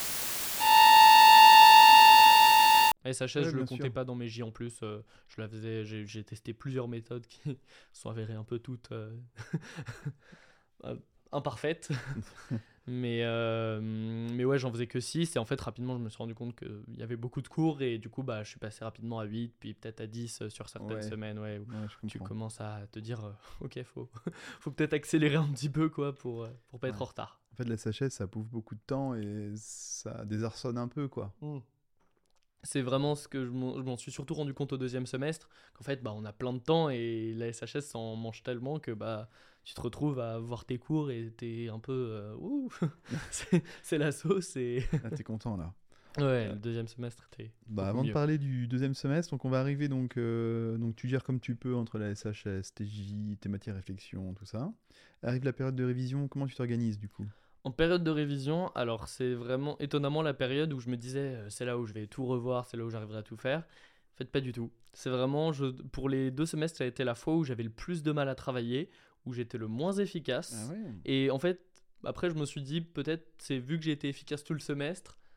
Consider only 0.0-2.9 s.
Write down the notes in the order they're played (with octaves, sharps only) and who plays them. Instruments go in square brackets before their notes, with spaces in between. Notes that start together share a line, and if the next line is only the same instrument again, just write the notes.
[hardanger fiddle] A5 A#5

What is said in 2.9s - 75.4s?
La SHS, Ouais, je le comptais sûr. pas dans mes J en plus. euh, je la faisais, j'ai, j'ai testé plusieurs méthodes qui sont avérées un peu toutes imparfaites. mais, euh, mais ouais, j'en faisais que 6. Et en fait, rapidement, je me suis rendu compte qu'il y avait beaucoup de cours. Et du coup, bah, je suis passé rapidement à 8, puis peut-être à 10 euh, sur certaines Ouais. semaines. Ouais, où Ouais, tu commences à te dire, euh, ok, faut, faut peut-être accélérer un petit peu quoi, pour, pour pas être en retard. En fait, la SHS, ça bouffe beaucoup de temps et ça désarçonne un peu, quoi. C'est vraiment ce que je m'en suis surtout rendu compte au deuxième semestre, qu'en fait, bah, on a plein de temps et la SHS s'en mange tellement que bah, tu te retrouves à voir tes cours et t'es un peu... euh, ouh, c'est la sauce et... Là, t'es content, là. Ouais, le deuxième semestre, t'es... Bah, avant de parler du deuxième semestre, donc on va arriver donc euh, donc tu gères comme tu peux entre la SHS, tes J, tes matières réflexion, tout ça. Arrive la période de révision, comment tu t'organises du coup? En période de révision, alors c'est vraiment étonnamment la période où je me disais euh, c'est là où je vais tout revoir, c'est là où j'arriverai à tout faire. En fait, pas du tout. C'est vraiment, je, pour les deux semestres, ça a été la fois où j'avais le plus de mal à travailler, où j'étais le moins efficace. ouais. Et en fait, après, je me suis dit, peut-être, c'est vu que j'ai été efficace tout le semestre,